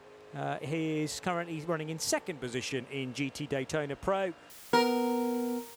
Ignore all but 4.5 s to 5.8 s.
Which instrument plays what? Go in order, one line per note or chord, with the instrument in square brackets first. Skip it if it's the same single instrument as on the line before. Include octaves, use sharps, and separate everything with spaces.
[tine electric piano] B3 [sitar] A#4